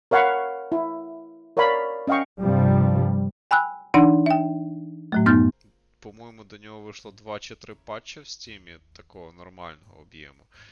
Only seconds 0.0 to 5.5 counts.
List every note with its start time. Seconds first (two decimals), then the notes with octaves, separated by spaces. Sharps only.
0.11 A#4 C#5 F5 F#5 B5 C#6
0.72 E4
1.57 A#4 C#5 D5 F5 B5
2.07 C#4 D#5 F5 G5 C#6
2.41 G2 C3 F3 G3
3.51 G5 G#5 B5 E6 F#6
3.94 E3 D4 D#4 F#5 A#6
4.26 E5 G5
5.12 A2 F#3 A3
5.26 F#2 B3 D#4 F6 G6 A6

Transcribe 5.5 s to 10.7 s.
по-моєму, до нього вийшло 2 чи 3 патчі в стімі такого нормального об'єму.